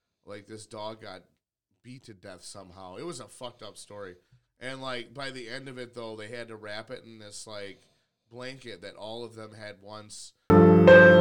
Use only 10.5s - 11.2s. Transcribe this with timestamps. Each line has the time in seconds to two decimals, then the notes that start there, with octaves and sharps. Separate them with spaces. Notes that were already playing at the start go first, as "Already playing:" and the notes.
Already playing: G2 F3 A4
10.87 C5